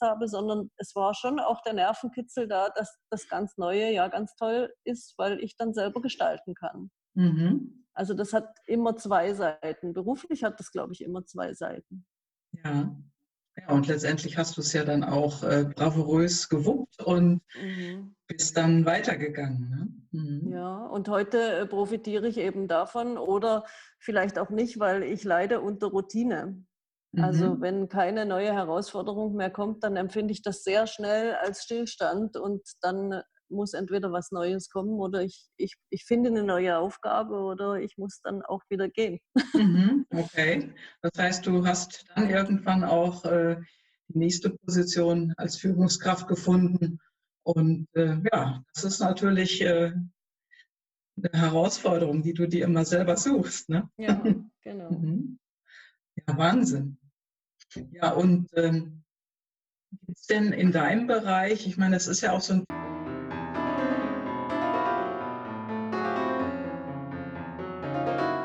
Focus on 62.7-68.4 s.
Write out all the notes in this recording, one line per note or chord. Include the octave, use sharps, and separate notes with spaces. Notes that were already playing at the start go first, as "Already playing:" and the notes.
Already playing: E2 D4 E4
D#3
C3
E2
B2 D4 E4
C#4 D#4
B3 C4 D4
C#4 D#4
G#3
B2
B2 D4 E4
D#4 F4
A#3 E4 F#4
F4 G4
F#3
B2
A2
A3
F#3 F#4 G#4
F4 G4
C4 E4 F#4
C4
F2 C#4
E3
C#3
F2
E2
F#3
C#3 C#4 D#4
D#4 F4
A#3 D#4 F4
E4 F#4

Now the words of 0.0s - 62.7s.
habe, sondern es war schon auch der Nervenkitzel da, dass das ganz Neue ja ganz toll ist, weil ich dann selber gestalten kann. Mhm. Also das hat immer zwei Seiten. Beruflich hat das, glaube ich, immer zwei Seiten. Ja. Ja, und letztendlich hast du es ja dann auch äh, bravourös gewuppt und mhm. bist dann weitergegangen. Ne? Mhm. Ja, und heute äh, profitiere ich eben davon oder vielleicht auch nicht, weil ich leide unter Routine. Also mhm. wenn keine neue Herausforderung mehr kommt, dann empfinde ich das sehr schnell als Stillstand und dann muss entweder was Neues kommen oder ich, ich, ich finde eine neue Aufgabe oder ich muss dann auch wieder gehen. Mhm, okay. Das heißt, du hast dann irgendwann auch äh, die nächste Position als Führungskraft gefunden. Und äh, ja, das ist natürlich äh, eine Herausforderung, die du dir immer selber suchst. Ne? Ja, genau. mhm. Ja, Wahnsinn. Ja, und ähm, gibt es denn in deinem Bereich, ich meine, das ist ja auch so ein